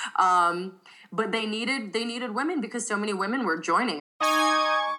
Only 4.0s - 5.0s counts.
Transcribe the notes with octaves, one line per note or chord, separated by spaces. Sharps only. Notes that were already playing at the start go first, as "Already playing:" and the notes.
D#4 D#5 G#5 C#6 D6 G#6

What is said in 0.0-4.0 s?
Um, but they needed they needed women because so many women were joining.